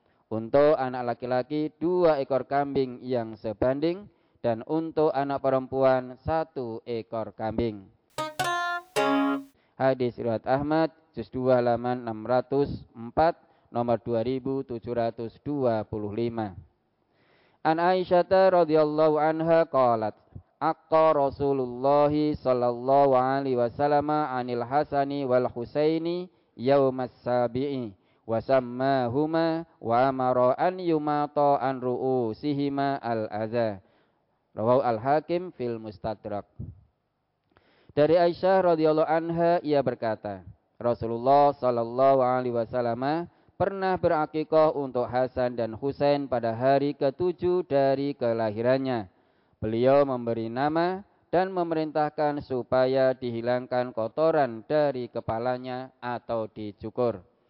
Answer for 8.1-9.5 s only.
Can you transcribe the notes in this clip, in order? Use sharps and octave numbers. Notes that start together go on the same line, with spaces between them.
D#4
F#4
F4
C#3 G#3 C#4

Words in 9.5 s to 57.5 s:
Hadis riwayat Ahmad juz 2 halaman 604 nomor 2725. An Aisyah radhiyallahu anha qalat Aqqa Rasulullah sallallahu alaihi wasallam anil Hasani wal Husaini yaumas sabi'i wa sammahuma wa amara an yumata an ru'usihima al adza. Rawahu al Hakim fil Mustadrak. Dari Aisyah radhiyallahu anha ia berkata Rasulullah sallallahu alaihi wasallam pernah berakikah untuk Hasan dan Husain pada hari ketujuh dari kelahirannya Beliau memberi nama dan memerintahkan supaya dihilangkan kotoran dari kepalanya atau dicukur.